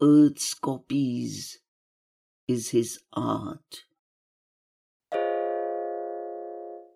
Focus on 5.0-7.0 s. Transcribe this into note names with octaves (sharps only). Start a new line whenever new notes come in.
F4 G#4 C5 C#5 D#5 F5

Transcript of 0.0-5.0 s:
earth's copies is his art.